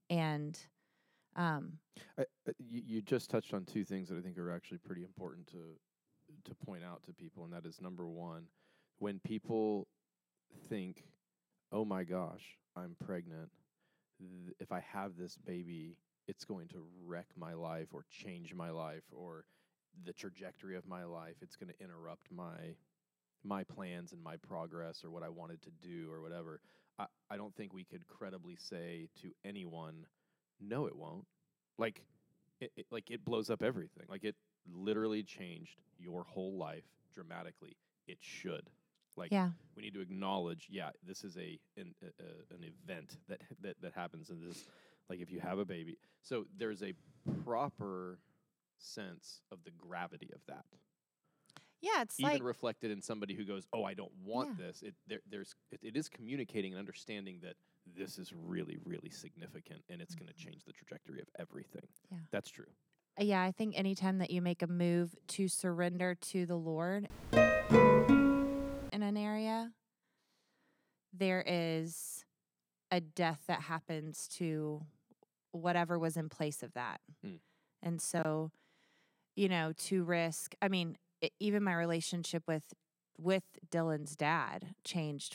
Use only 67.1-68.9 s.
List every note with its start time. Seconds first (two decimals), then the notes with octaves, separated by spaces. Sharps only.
67.33 C5 D#5
67.70 D2 G3 A4 B4
68.09 C#4